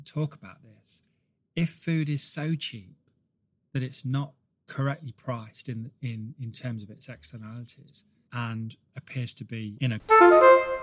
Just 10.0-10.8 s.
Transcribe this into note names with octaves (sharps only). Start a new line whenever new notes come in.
A4
F4
D#5
C5